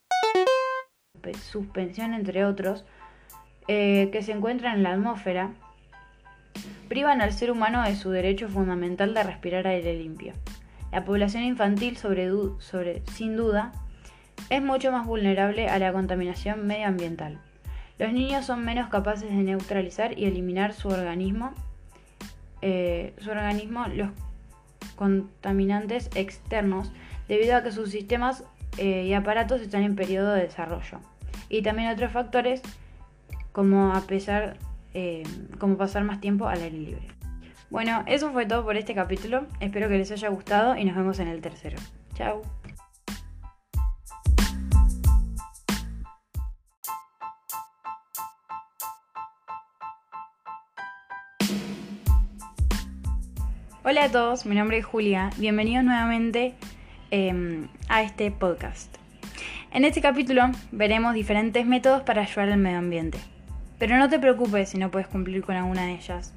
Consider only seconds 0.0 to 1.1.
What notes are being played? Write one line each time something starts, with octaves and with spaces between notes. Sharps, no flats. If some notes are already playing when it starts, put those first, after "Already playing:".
F#5
A4
F#4
C5